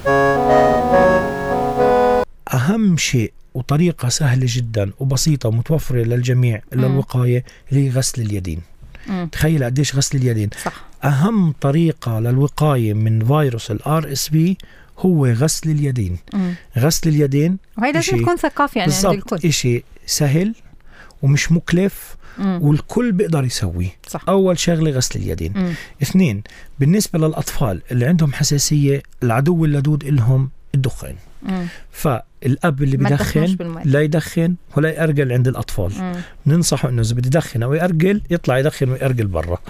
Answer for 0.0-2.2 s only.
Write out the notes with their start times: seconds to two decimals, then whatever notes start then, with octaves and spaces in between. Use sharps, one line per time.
0.06 C#3 C#5
0.35 B3
0.49 D#5
0.63 D#2
0.92 F#3 C#5
1.21 C#3
1.50 B3
1.79 G#3 B4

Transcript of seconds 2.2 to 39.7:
أهم شيء وطريقة سهلة جدا وبسيطة ومتوفرة للجميع للوقايه اللي هي غسل اليدين. تخيل قديش غسل اليدين. صح. أهم طريقة للوقاية من فيروس ال RSV هو غسل اليدين. مم. غسل اليدين وهي لازم تكون ثقافة يعني عند الكل شيء سهل ومش مكلف مم. والكل بيقدر يسويه صح. أول شغلة غسل اليدين. مم. اثنين بالنسبة للأطفال اللي عندهم حساسية العدو اللدود لهم الدخان. مم. فالأب اللي بدخن لا يدخن ولا يأرجل عند الأطفال. ننصحه إنه إذا بده يدخن أو يأرجل يطلع يدخن ويأرجل برا.